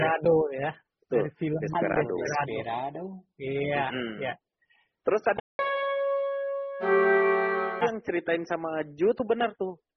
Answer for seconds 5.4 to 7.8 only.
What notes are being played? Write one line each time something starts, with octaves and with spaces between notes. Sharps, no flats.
C#5
F#3 A3 G4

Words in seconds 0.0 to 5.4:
Desperado ya. Dari film Desperado. Desperado. Desperado. Iya, Hmm. iya. Terus tadi